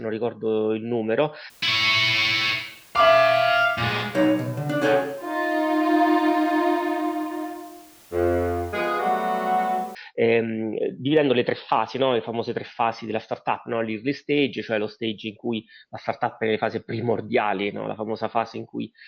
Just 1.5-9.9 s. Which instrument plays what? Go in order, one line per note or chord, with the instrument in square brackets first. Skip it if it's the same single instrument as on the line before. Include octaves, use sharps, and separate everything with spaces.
[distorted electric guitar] E4 C#5
[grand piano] E5 D6 [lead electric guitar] F5 B5
[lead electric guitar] A#2 G#3
[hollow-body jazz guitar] B1 B2 D#4 C#5
B2
D3
D4
C#4 F#4 G#4 A4 C#5 G5
[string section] D#4 F4
[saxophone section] F2
F3 G#3 B3 G#4
F#3 G3 A3 B3 F#4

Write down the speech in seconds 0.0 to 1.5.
non ricordo il numero,